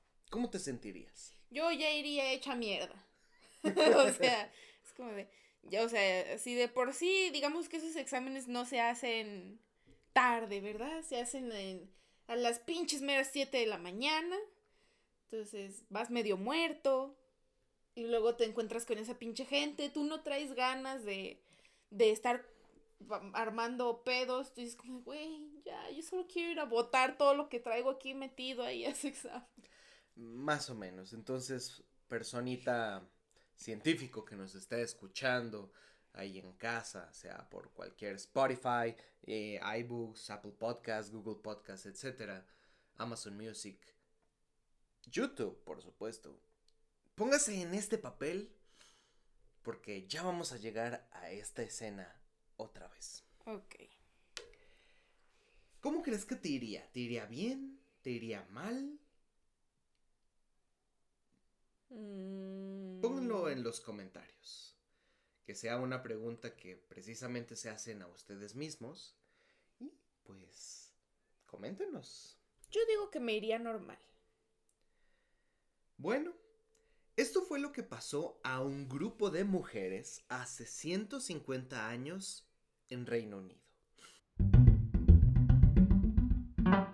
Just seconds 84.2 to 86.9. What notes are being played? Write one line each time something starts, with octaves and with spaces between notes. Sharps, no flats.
G2
B2
A2
E2
E2
B2
B2
C3
D3
F#3
G3
A3
B3
B3
A3
F#3
G3